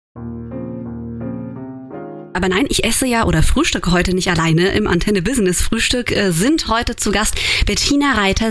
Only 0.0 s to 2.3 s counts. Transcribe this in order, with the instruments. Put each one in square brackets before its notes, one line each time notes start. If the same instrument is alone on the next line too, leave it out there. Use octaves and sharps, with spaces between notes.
[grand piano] D#2 [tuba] A#2
[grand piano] C#3 F3 C4
D#2
C#3 F3 C4
C3
D#3 G#3 C#4 F4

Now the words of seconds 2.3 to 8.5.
Aber nein, ich esse ja oder frühstücke heute nicht alleine. Im Antenne Business Frühstück äh, sind heute zu Gast Bettina Reiter.